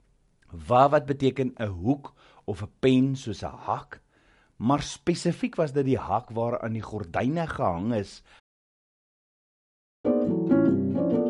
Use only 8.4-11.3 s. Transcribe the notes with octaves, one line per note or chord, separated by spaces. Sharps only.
A#3 B3 D#4 G#4 C5 D5
E3 F#3 A4
A2 E3 C#4 F4
G2 C3
F3 C#4 D4 E4 C5 D5
A#3 B3 F4 A4 D5